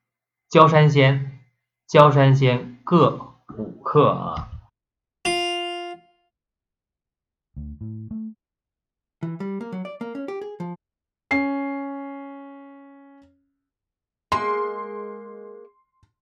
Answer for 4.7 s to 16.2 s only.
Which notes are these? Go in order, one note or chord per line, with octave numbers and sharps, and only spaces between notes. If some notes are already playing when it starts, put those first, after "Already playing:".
F4
D2
A2
A3
E3
G3
A#3
F#3
D5
A#3
C#4
G4
G#4
F3
C#4 C7
G#3 A#3 C6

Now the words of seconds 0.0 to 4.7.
焦山仙。焦山仙各五克啊，